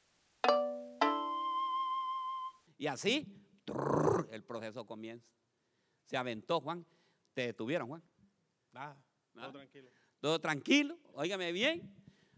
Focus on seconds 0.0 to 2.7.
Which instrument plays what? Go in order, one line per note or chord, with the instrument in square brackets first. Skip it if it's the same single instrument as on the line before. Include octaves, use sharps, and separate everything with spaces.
[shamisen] B3 D5
[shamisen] D4 E4 A4 [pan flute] C6